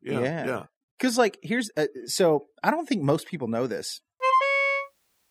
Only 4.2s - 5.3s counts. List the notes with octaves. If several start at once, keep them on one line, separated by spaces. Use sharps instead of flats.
C5
C6
C#5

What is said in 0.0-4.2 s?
Yeah. Yeah. Yeah. because like here's uh, so i don't think most people know this